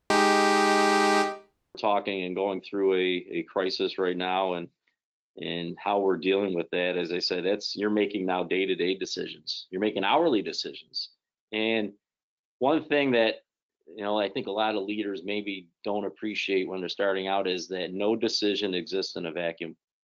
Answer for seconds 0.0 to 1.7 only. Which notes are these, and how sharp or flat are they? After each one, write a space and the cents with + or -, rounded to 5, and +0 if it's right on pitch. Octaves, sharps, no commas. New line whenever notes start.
G#3 +5 D#4 +0 G4 +0